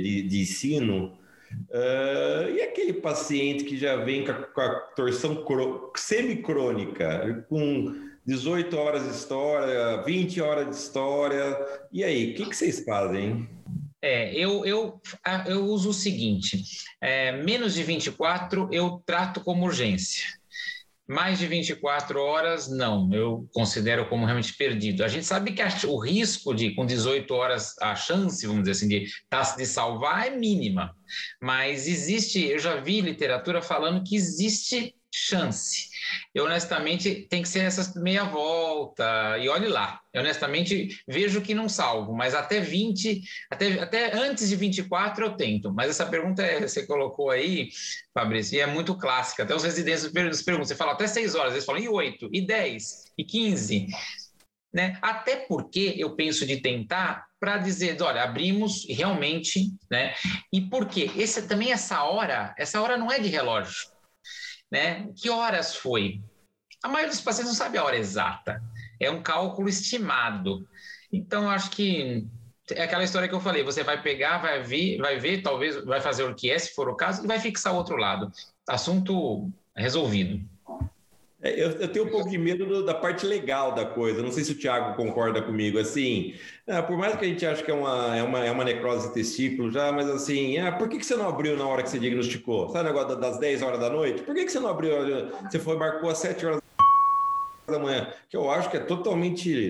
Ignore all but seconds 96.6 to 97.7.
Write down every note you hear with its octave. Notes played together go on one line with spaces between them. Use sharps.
C#6